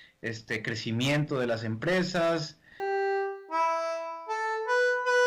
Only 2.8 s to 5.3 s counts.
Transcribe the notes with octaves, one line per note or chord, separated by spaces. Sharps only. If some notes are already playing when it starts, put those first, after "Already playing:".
Already playing: G4
E4
A4
B4
B4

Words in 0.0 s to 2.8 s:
este, crecimiento de las empresas,